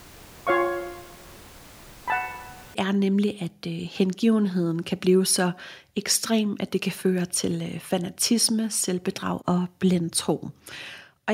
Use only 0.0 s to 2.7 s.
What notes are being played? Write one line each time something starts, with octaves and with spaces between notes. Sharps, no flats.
F4 C#5 F5 C#6
F#5 A5 B5